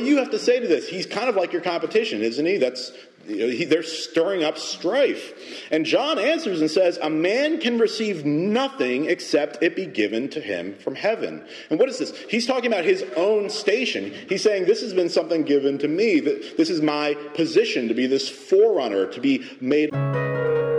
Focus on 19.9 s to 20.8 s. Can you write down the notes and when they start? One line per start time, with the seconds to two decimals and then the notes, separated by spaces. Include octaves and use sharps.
19.91 C#3 G#3 C#4 C#5 E5
20.13 B4 D#5
20.35 A#4
20.47 D#5
20.55 A#4 C#5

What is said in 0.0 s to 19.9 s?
you have to say to this? He's kind of like your competition, isn't he? That's he, they're stirring up strife. And John answers and says, A man can receive nothing except it be given to him from heaven. And what is this? He's talking about his own station. He's saying, This has been something given to me. That This is my position to be this forerunner, to be made